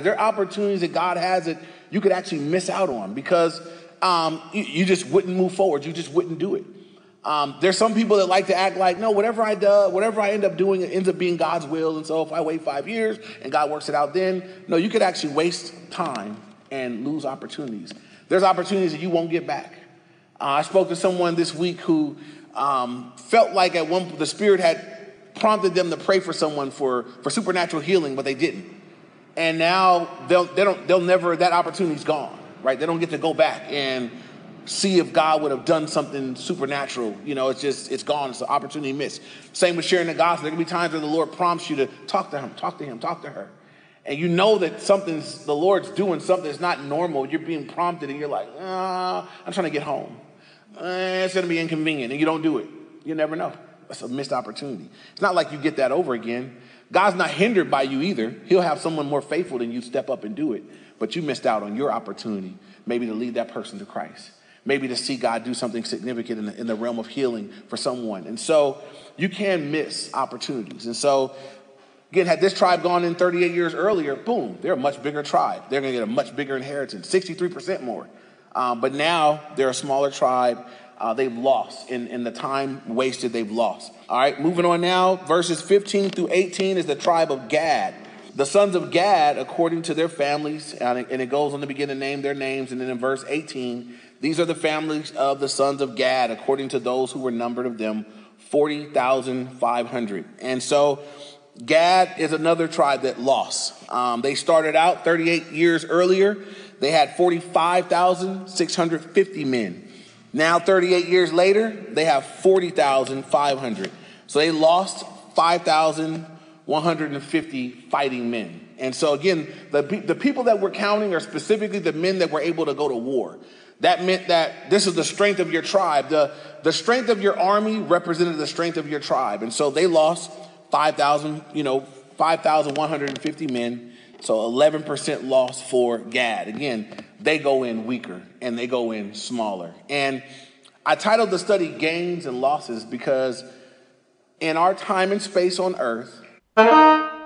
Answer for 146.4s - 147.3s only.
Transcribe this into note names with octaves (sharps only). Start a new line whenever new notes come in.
A3
A#3
D#4